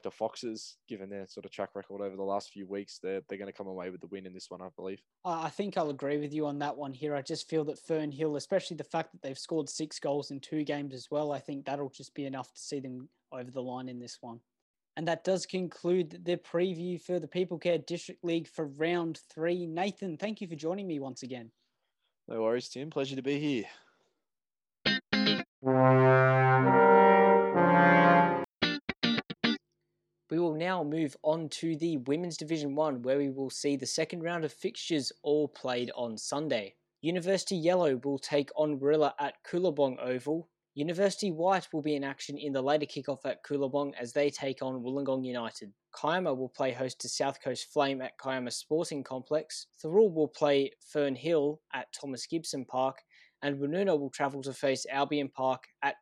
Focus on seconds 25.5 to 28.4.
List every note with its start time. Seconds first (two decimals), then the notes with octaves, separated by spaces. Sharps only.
25.65 C3
26.63 F#2 G3 A#4
27.52 G2 C#3 F3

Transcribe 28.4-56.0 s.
We will now move on to the Women's Division 1, where we will see the second round of fixtures all played on Sunday. University Yellow will take on Rilla at Kooloobong Oval. University White will be in action in the later kickoff at Kooloobong as they take on Wollongong United. Kiama will play host to South Coast Flame at Kiama Sporting Complex. Thirroul will play Fern Hill at Thomas Gibson Park, and Woonona will travel to face Albion Park at